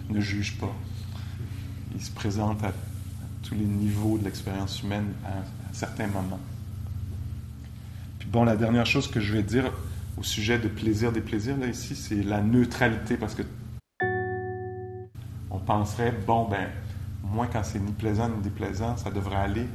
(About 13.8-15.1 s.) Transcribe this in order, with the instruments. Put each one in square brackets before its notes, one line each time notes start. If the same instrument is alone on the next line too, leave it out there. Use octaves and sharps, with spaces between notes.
[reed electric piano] F#2 A2 F#4 F#5 A6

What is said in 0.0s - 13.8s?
ne juge pas. Il se présente à, tous les niveaux de l'expérience humaine à certains moments. Bon, la dernière chose que je vais dire au sujet de plaisir des plaisirs, là, ici, c'est la neutralité, parce que